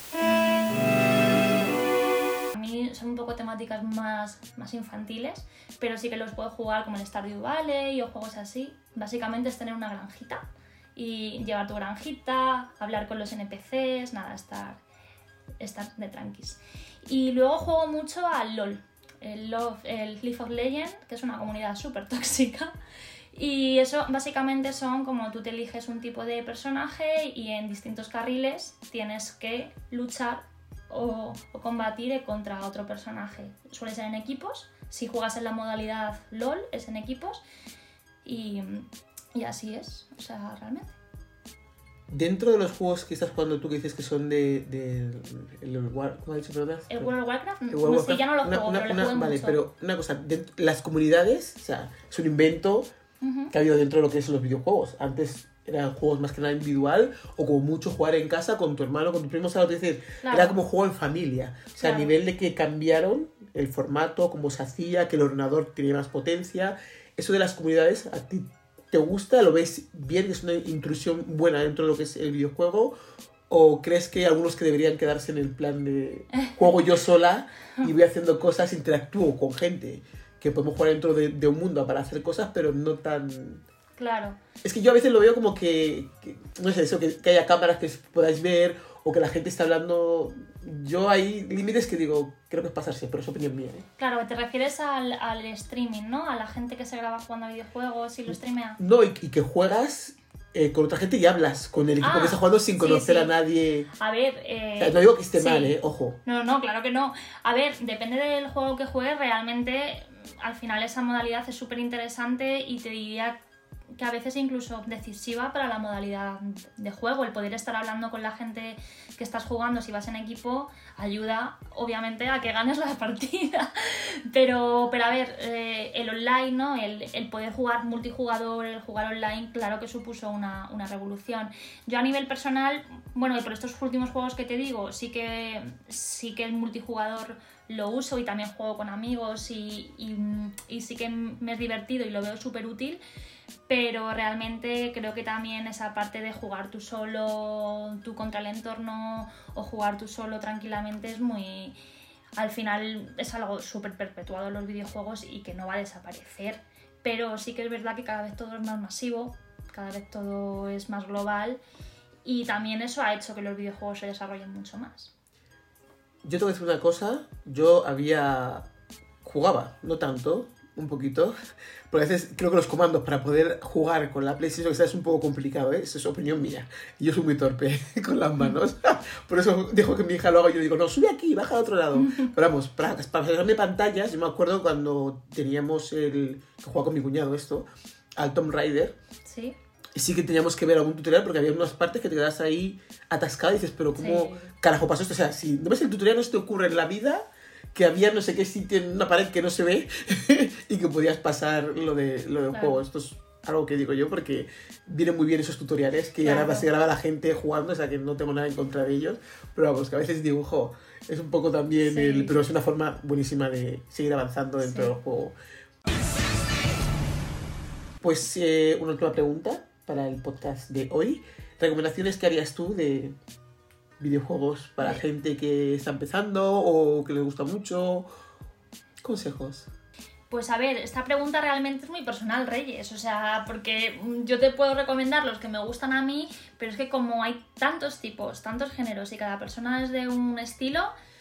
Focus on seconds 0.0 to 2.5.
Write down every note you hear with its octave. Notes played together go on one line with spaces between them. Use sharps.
A3 E4
B2 D3 G3 G#4 E5
D4 F#4 B4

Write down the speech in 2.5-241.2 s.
mí son un poco temáticas más, más infantiles, pero sí que los puedo jugar como el Stardew Valley o juegos así. Básicamente es tener una granjita y llevar tu granjita, hablar con los NPCs, nada, estar, estar de tranquis. Y luego juego mucho al LOL, el, Love, el Leaf of Legend, que es una comunidad súper tóxica. Y eso básicamente son como tú te eliges un tipo de personaje y en distintos carriles tienes que luchar o, o, combatir contra otro personaje. Suele ser en equipos. Si juegas en la modalidad LOL es en equipos. Y, y así es, o sea, realmente. Dentro de los juegos que estás jugando tú que dices que son de... de el, War, ¿Cómo has dicho, perdón? ¿El World of Warcraft? El World of Sí, ya no lo juego, Una- pero una- jugué Vale, mucho. pero una cosa, las comunidades, o sea, es un invento Ujú. que ha habido dentro de lo que son los videojuegos. Antes eran juegos más que nada individual o como mucho jugar en casa con tu hermano, con tu primo, ¿sabes? Es decir, Claro. era como juego en familia. O sea, a Claro. nivel de que cambiaron el formato, cómo se hacía, que el ordenador tenía más potencia. Eso de las comunidades, ¿a ti te gusta? ¿Lo ves bien? ¿Es una intrusión buena dentro de lo que es el videojuego? ¿O crees que hay algunos que deberían quedarse en el plan de juego yo sola y voy haciendo cosas, interactúo con gente? Que podemos jugar dentro de, de un mundo para hacer cosas, pero no tan... Claro. Es que yo a veces lo veo como que, que- no sé, eso, que, que haya cámaras que podáis ver o que la gente está hablando. Yo hay límites que digo, creo que es pasarse, pero es opinión mía. ¿eh? Claro, te refieres al, al streaming, ¿no? A la gente que se graba jugando a videojuegos y lo streamea. No, y, y que juegas eh, con otra gente y hablas con el equipo Ah, que está jugando sin sí, conocer sí. a nadie. A ver, eh, O sea, no digo que esté sí. mal, ¿eh? Ojo. No, no, claro que no. A ver, depende del juego que juegues, realmente al final esa modalidad es súper interesante y te diría que a veces incluso decisiva para la modalidad de juego. El poder estar hablando con la gente que estás jugando si vas en equipo ayuda obviamente a que ganes la partida. Pero, pero a ver, eh, el online, ¿no? El, el poder jugar multijugador, el jugar online, claro que supuso una, una revolución. Yo a nivel personal, bueno, y por estos últimos juegos que te digo, sí que, sí que el multijugador lo uso y también juego con amigos y, sí que me es divertido y lo veo súper útil, pero realmente creo que también esa parte de jugar tú solo, tú contra el entorno o jugar tú solo tranquilamente es muy... Al final es algo súper perpetuado en los videojuegos y que no va a desaparecer, pero sí que es verdad que cada vez todo es más masivo, cada vez todo es más global y también eso ha hecho que los videojuegos se desarrollen mucho más. Yo te voy a decir una cosa. Yo había. jugaba, no tanto, un poquito. Porque a veces creo que los comandos para poder jugar con la PlayStation es un poco complicado, ¿eh? Esa es opinión mía. Y yo soy muy torpe con las manos. Por eso dejo que mi hija lo haga y yo digo, no, sube aquí, baja al otro lado. Pero vamos, para, para hacerme pantallas, yo me acuerdo cuando teníamos el. que jugaba con mi cuñado esto, al Tomb Raider. ¿Sí? Y sí que teníamos que ver algún tutorial porque había unas partes que te quedas ahí atascado y dices, pero ¿cómo Sí. carajo pasó esto? O sea, si no ves el tutorial no se te ocurre en la vida que había no sé qué sitio en una pared que no se ve y que podías pasar lo, de, lo del Claro. juego. Esto es algo que digo yo porque vienen muy bien esos tutoriales que Claro. ahora se graba la gente jugando, o sea que no tengo nada en contra de ellos. Pero vamos, que a veces dibujo es un poco también, Sí. el, pero es una forma buenísima de seguir avanzando dentro Sí. del juego. Pues eh, una última pregunta para el podcast de hoy. ¿Recomendaciones que harías tú de videojuegos para gente que está empezando o que le gusta mucho? Consejos. Pues a ver, esta pregunta realmente es muy personal, Reyes. O sea, porque mm, yo te puedo recomendar los que me gustan a mí, pero es que como hay tantos tipos, tantos géneros y cada persona es de un estilo,